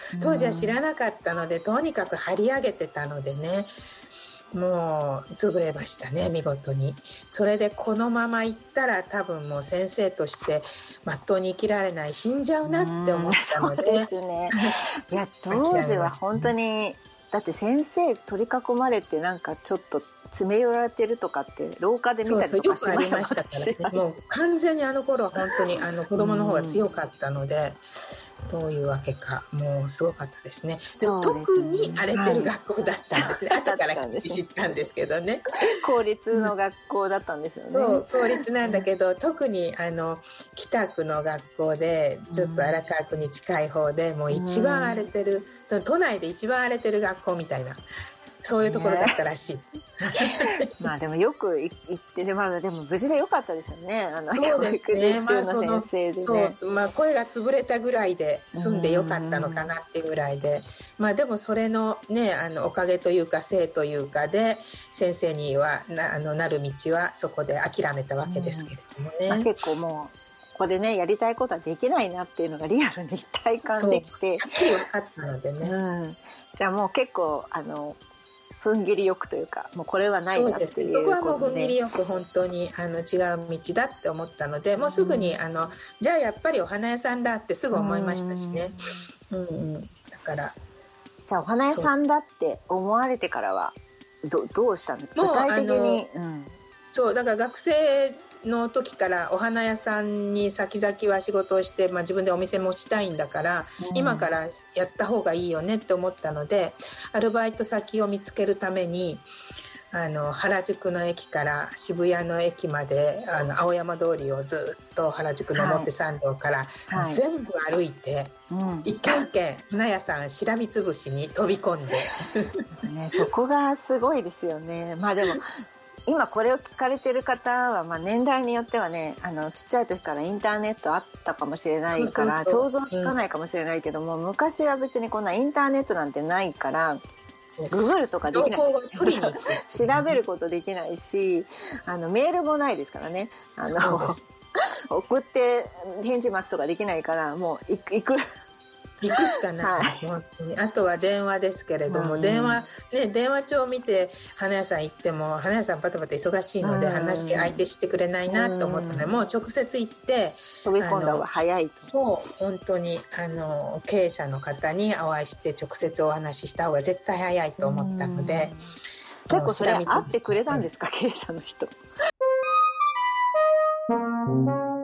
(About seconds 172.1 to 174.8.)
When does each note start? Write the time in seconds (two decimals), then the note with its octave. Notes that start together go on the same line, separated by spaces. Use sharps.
172.21 C5
172.43 D#6
172.80 D6
172.95 B5
173.34 D#5
173.89 A#3
174.27 C3
174.46 C#4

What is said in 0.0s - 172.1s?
当時は知らなかったのでとにかく張り上げてたのでねもう潰れましたね見事に。それでこのままいったら多分もう先生としてまっとうに生きられない死んじゃうなって思ったのそうでね。いや、当時は本当に、だって先生取り囲まれてなんかちょっと詰め寄られてるとかって廊下で見たりとかしましたからね。私 もう完全にあの頃は本当にあの子供の方が強かったのでどういうわけかもうすごかったですね。でね。特に荒れてる学校だったんですね、はい。後から知ったんですけどね。公立の学校だったんですよね。そう公立なんだけど特にあの北区の学校でちょっと荒川区に近い方でもう一番荒れてる、都内で一番荒れてる学校みたいなそういうところだったらしい。まあでもよく行ってでまあでも無事でよかったですよね。あのそうですね。教育実習の。そう、まあ声が潰れたぐらいで済んでよかったのかなっていうぐらいで、まあでもそれのね、あのおかげというかせいというかで先生にはなあのなる道はそこで諦めたわけですけれどもね。まあ、結構もう。ここでねやりたいことはできないなっていうのがリアルに体感できてはっきり分かったのでね、うん、じゃあもう結構あの踏ん切りよくというかもうこれはないなっていうそこはもう踏ん切りよく本当にあの違う道だって思ったのでもうすぐに、うん、あのじゃあやっぱりお花屋さんだってすぐ思いましたしね、うん、うん、だから。じゃあお花屋さんだって思われてからはどどうしたんですか具体的に、うん、そうだから学生の時からお花屋さんに先々は仕事をして、まあ、自分でお店もしたいんだから、うん、今からやった方がいいよねって思ったのでアルバイト先を見つけるためにあの原宿の駅から渋谷の駅まであの青山通りをずっと原宿の表参道から、全部歩いて、はい、一軒一軒花屋さんしらみつぶしに飛び込んで、ね、そこがすごいですよね。まあでも今これを聞かれてる方は、まあ、年代によってはねあのちっちゃい時からインターネットあったかもしれないから想像つかないかもしれないけども、うん、昔は別にこんなインターネットなんてないからググるとかできない。調べることできないしあのメールもないですからね。あの送って返事待つとかできないからもう行く行くしかない、はい、本当に。あとは電話ですけれども、うん、電話ね電話帳を見て花屋さん行っても花屋さんバタバタ忙しいので話相手してくれないなと思ったので、うん、もう直接行って飛び込んだ方が早いそう本当にあの経営者の方にお会いして直接お話しした方が絶対早いと思ったので、結構それ会ってくれたんですか、経営者の人